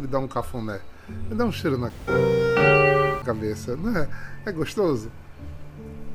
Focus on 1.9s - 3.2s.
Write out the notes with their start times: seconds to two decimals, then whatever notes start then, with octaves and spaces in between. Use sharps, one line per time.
2.08 C3 F#3 A#4 B4
2.57 D2 G4 G#4 C#5 F#6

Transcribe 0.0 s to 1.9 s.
e lhe dá um cafuné. Me dá um cheiro na